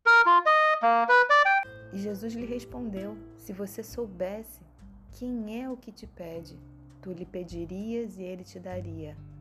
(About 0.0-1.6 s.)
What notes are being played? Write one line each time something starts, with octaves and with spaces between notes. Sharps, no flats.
A#4
F4
D#5
A#3
B4
D5
G5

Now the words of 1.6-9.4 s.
E Jesus lhe respondeu: Se você soubesse quem é o que te pede, Tu lhe pedirias e ele te daria